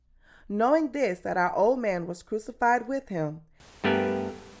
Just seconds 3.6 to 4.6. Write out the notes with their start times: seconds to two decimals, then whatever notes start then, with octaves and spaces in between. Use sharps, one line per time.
3.84 G2 A3 B3 G4 A#4 G#5